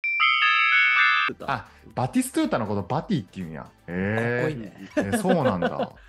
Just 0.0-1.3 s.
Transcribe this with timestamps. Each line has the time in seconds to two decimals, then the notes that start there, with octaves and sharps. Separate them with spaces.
0.04 D7
0.20 D#6 E6 C7 C#7 G7
0.41 D#6 G#6 A6 E7 F7 G7
0.59 C#7
0.72 F#6 C#7 D7
0.96 D6 F#6 G6 A6 C7